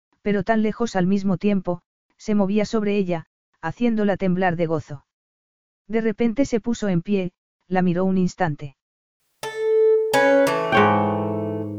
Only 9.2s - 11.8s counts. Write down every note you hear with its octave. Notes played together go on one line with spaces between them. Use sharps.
A4
C#4 B4
E3 A3
G#2 C#5 G5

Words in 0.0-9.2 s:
pero tan lejos al mismo tiempo, se movía sobre ella, haciéndola temblar de gozo. De repente se puso en pie, la miró un instante.